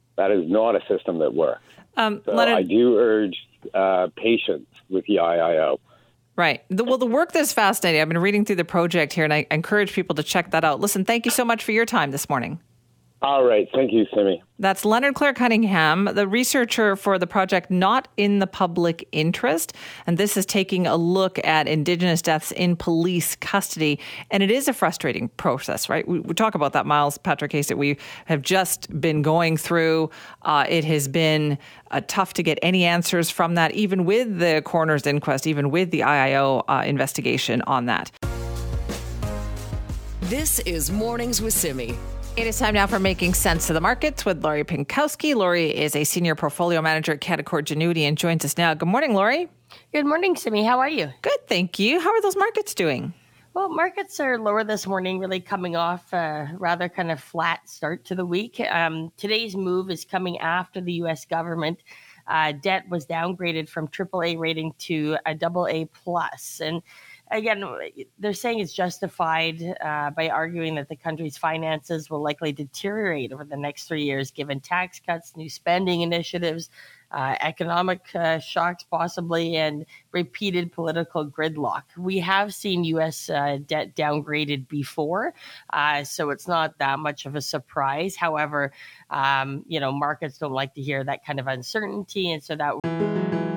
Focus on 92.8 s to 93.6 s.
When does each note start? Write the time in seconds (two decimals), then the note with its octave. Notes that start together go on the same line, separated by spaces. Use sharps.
92.84 E3
93.00 G#3
93.16 F#3
93.32 E3